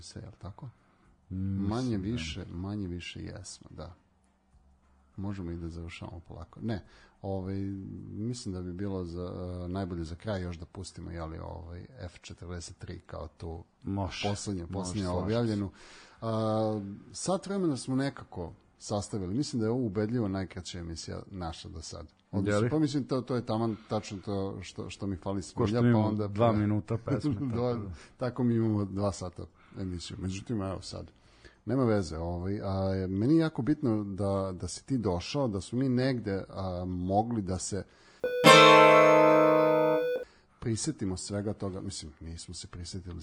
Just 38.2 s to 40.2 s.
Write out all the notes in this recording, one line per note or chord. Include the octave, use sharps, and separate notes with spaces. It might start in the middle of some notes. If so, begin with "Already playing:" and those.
B4
D#3 A3 C5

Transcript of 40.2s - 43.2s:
prisetimo svega toga, mislim, nismo se prisetili